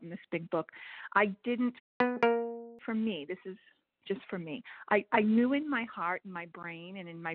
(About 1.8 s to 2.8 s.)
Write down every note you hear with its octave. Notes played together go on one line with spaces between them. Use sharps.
B3 B4
A#3 A#4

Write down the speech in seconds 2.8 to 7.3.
for me, this is just for me. I, I knew in my heart and my brain and in my